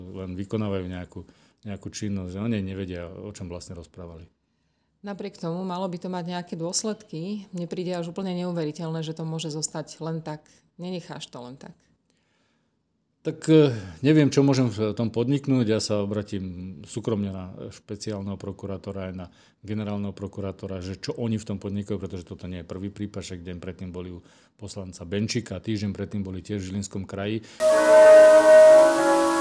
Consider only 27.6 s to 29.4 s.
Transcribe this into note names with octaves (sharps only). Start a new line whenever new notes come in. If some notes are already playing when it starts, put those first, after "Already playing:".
Already playing: F#3 B3 D#5
A3 D#4 C#5
B4
A4
B4
G#3 D#4 A4
B4
G#3 D#4 D#5
F#3 C#4 E4
F#3 C#4 E4 C#5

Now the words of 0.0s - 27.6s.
len vykonávajú nejakú nejakú činnosť, oni nevedia, o čom vlastne rozprávali. Napriek tomu malo by to mať nejaké dôsledky. Mne príde až úplne neuveriteľné, že to môže zostať len tak. Nenecháš to len tak. Tak e, neviem, čo môžem v tom podniknúť. Ja sa obratím súkromne na špeciálneho prokurátora aj na generálneho prokurátora, že čo oni v tom podnikajú, pretože toto nie je prvý prípad, však deň predtým boli u poslanca Benčika, týždeň predtým boli tiež v Žilinskom kraji.